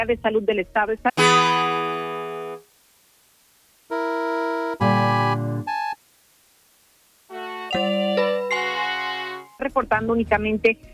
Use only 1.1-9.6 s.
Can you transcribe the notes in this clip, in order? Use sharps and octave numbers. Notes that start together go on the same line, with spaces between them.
E3 B3 G#4
E4 A#4
A#2 D3 G3 G4 G#5 B5
G#5 A5
A3 F#4
G3 D5 F#5 F7
B4 B5
C#3 F#4 G#5 C6 C7